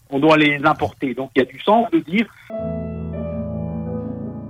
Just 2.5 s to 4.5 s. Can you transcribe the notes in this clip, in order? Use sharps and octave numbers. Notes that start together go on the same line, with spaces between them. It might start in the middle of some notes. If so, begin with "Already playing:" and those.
Already playing: A3 E5
E2
B2
E2
G#3 D5
A2
E3
A2
B3
C#3
G#3